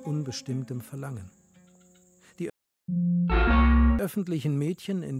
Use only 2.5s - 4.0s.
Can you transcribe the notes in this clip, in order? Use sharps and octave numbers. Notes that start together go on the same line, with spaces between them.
F3
A1 F4 F#4 A4
C2 A#3 C#5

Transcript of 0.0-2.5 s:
unbestimmtem Verlangen. Die